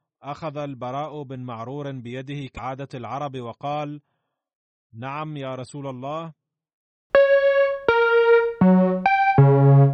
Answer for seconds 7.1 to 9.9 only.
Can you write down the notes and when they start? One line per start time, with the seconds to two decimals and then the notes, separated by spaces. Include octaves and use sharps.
7.15 C#5
7.88 A#4
8.61 F#3
9.06 G5
9.38 C#3